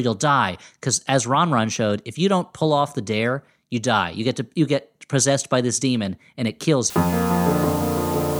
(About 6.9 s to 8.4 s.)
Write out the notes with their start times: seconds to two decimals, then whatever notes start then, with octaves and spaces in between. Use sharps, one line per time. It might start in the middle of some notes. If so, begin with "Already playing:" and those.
6.96 F2
7.12 A#3
7.30 F3
7.46 D3
7.63 F2
7.81 A#3
7.97 F3
8.14 D3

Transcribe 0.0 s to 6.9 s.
you'll die. Because as Ron Ron showed, if you don't pull off the dare, you die. You get to you get possessed by this demon, and it kills